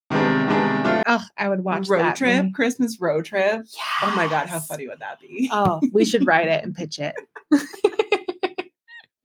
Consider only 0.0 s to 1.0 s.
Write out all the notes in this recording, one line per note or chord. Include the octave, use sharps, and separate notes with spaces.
C3 D#3 G#3 B3 D4
C3 D#3 G#3 B3 D4
F#3 A3 D4 F4